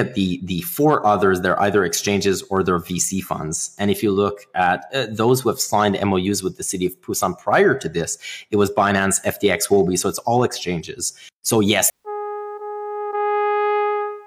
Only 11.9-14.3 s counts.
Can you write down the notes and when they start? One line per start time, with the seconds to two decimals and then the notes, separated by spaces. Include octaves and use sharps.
12.07 G#4
12.60 G#4
13.13 G#4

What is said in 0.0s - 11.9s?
at the the four others, they're either exchanges or they're VC funds. And if you look at uh, those who have signed MOUs with the city of Busan prior to this, it was Binance, FTX, Huobi. So it's all exchanges. So yes,